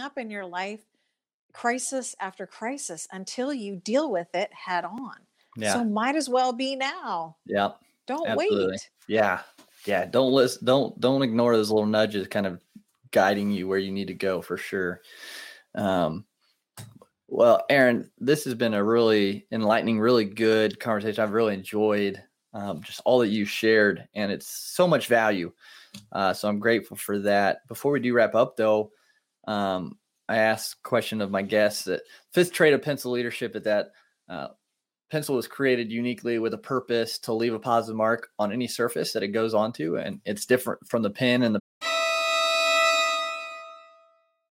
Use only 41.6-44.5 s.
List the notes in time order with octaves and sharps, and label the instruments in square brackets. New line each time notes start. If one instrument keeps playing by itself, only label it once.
[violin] E5 D#6